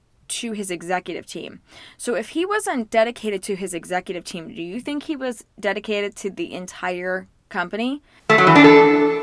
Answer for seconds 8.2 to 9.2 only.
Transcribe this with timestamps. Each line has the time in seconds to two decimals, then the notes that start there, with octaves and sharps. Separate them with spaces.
8.30 A3
8.38 F#3
8.47 E3
8.55 D4
8.64 A4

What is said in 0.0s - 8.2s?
to his executive team. So if he wasn't dedicated to his executive team, do you think he was dedicated to the entire company